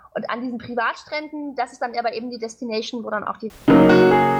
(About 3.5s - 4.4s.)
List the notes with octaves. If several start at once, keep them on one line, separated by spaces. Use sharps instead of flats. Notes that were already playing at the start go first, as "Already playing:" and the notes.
C#3 F#3 A#3 D#4
F#4
G#4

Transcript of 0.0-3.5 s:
Und an diesen Privatstränden, das ist dann aber eben die Destination, wo dann auch die